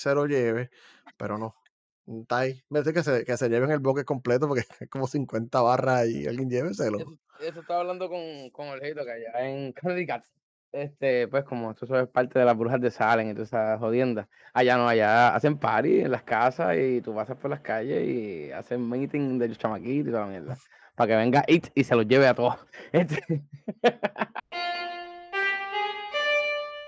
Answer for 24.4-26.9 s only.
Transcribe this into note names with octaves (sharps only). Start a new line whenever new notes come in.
F4
G4
G#4
D5